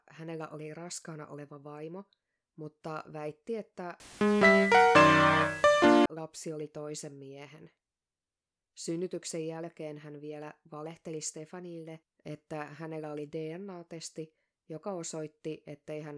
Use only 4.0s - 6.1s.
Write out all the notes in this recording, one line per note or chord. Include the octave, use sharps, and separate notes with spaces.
G#3
G3 E5 B6
A#4 F#5
F#2 D#3 D5 C6 G#6 E7
D5
A#3 D4 F4